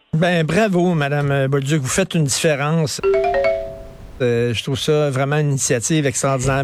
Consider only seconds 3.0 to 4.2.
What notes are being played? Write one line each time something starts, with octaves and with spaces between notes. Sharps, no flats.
G4
E5
F5
C#5
E5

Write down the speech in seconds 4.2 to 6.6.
Euh, je trouve ça vraiment une initiative extraordinaire.